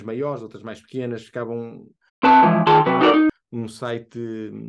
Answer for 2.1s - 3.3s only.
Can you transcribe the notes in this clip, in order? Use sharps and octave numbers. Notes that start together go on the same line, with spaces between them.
C4 B4 A5
E3 F3 G#3 E4
D#3 F4 G#4 A5 C6
C3 F#3 B4
D#4 F#4 A4 A#4 D5
D#4